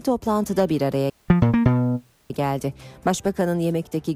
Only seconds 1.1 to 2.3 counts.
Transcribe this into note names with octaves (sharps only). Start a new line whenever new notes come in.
F3
A#2
A#3
B2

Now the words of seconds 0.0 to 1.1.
toplantıda bir araya